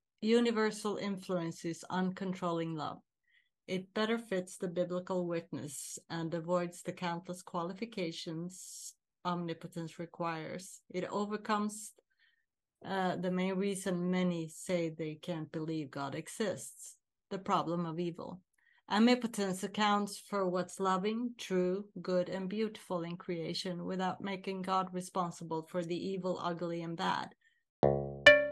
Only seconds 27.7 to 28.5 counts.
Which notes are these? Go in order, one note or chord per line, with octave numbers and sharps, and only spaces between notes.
C#2
C#4 D5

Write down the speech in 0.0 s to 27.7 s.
universal influence is uncontrolling love. It better fits the biblical witness and avoids the countless qualifications omnipotence requires. It overcomes uh, the main reason many say they can't believe God exists the problem of evil. Amipotence accounts for what's loving, true, good, and beautiful in creation without making God responsible for the evil, ugly, and bad.